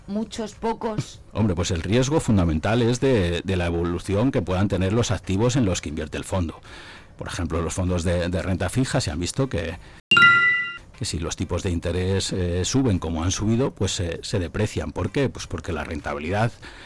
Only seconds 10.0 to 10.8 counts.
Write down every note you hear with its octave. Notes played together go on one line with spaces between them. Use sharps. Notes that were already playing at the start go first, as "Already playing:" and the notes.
F7
F6
B6